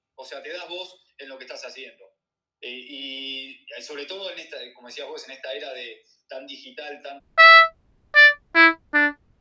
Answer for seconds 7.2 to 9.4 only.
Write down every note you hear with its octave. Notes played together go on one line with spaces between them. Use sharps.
E5
D5
E4
D4